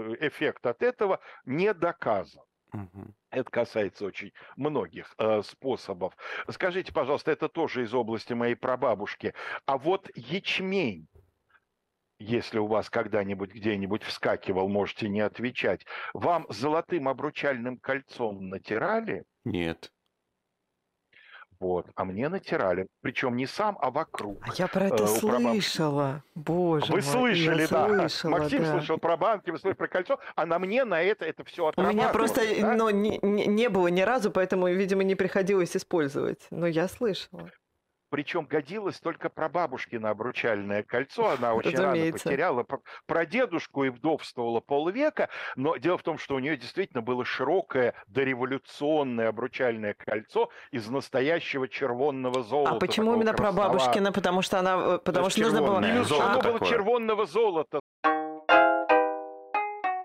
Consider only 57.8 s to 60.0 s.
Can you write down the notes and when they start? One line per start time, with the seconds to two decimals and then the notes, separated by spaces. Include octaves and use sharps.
58.04 D#3 C#6
58.49 E4 G#4 C5 F5
58.89 D#4 G4 B4
59.54 G#4
59.84 F#4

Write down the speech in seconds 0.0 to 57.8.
эффект от этого не доказан. Угу. Это касается очень многих э, способов. Скажите, пожалуйста, это тоже из области моей прабабушки. А вот ячмень, если у вас когда-нибудь где-нибудь вскакивал, можете не отвечать. Вам золотым обручальным кольцом натирали? Нет. Вот. А мне натирали. Причем не сам, а вокруг. А я про это э, слышала. Боже Вы мой, слышали, да. Слышала, Максим да. слышал про банки, вы слышали про кольцо, а на мне на это это все У меня просто да? ну, не, не было ни разу, поэтому, видимо, не приходилось использовать. Но я слышала. Причем годилось только про бабушкино обручальное кольцо. Она очень Разумеется. рано потеряла про дедушку и вдовствовала полвека. Но дело в том, что у нее действительно было широкое дореволюционное обручальное кольцо из настоящего червонного золота. А почему именно про бабушкино? Потому что она... Э, потому что нужно было... Золото оно было червонного золота.